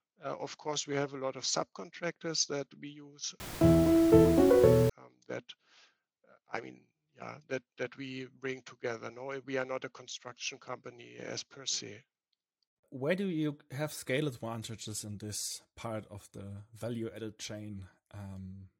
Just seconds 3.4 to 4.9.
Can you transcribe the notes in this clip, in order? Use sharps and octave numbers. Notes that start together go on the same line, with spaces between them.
E2 E3 E4
E4
E2 E3 E4 A4
E4
C#4 F#4
F#4 B4
E2 B2 A4 C#5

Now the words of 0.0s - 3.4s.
Uh, of course, we have a lot of subcontractors that we use.